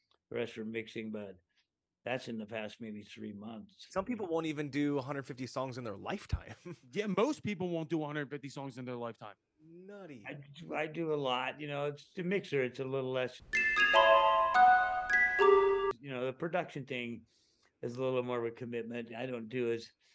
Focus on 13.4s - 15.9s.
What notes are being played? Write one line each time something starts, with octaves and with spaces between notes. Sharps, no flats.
A6 C7 E7
D#6 G#6 D#7 F7
C#5 E5 A5 B5 C6
F#5 D#6 F#6
G#6 B6
G4 G#4 A#5 D6